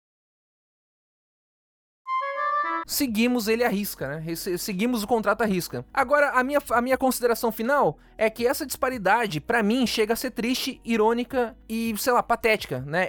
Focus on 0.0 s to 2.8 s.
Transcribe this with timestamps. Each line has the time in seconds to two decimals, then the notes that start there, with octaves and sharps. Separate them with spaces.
2.08 C6
2.22 C#5
2.37 D5
2.51 D5
2.64 E4